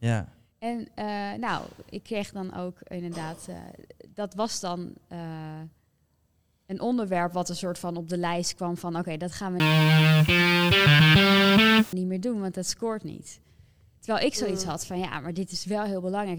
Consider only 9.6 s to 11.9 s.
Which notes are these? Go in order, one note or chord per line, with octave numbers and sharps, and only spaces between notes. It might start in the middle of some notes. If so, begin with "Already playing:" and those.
Already playing: D#3
F3
G3
D3
D#3
G3
A3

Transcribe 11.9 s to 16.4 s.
niet meer doen, want dat scoort niet. Terwijl ik zoiets Mm. had van, ja, maar dit is wel heel belangrijk.